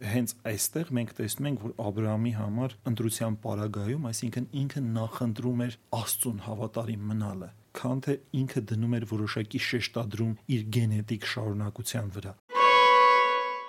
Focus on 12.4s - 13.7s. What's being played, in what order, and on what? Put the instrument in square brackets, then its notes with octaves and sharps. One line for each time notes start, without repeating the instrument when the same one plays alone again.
[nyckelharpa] B4 C#5